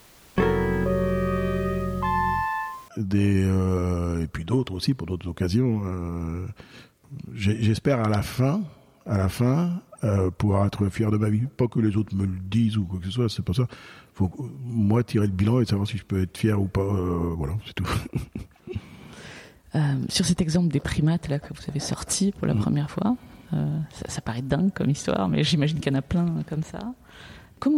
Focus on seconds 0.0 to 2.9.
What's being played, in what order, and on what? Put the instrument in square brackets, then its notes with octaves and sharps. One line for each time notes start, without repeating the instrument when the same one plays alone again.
[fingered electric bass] F1 [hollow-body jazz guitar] F#3 A4 A#4 [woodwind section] B3 C4 E4
[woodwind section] G4 D#5 [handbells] C#5
[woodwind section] A5 [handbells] C6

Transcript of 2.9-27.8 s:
des euh, et puis d'autres aussi pour d'autres occasions. Euh, J'espère à la fin, à la fin, euh, pouvoir être fier de ma vie. Pas que les autres me le disent ou quoi que ce soit, c'est pas ça. Faut moi tirer le bilan et savoir si je peux être fier ou pas. Euh, voilà, c'est tout. Euh, sur cet exemple des primates là que vous avez sorti pour la mm. première fois, ça, ça, paraît dingue comme histoire, mais j'imagine qu'il y en a plein comme ça. Comment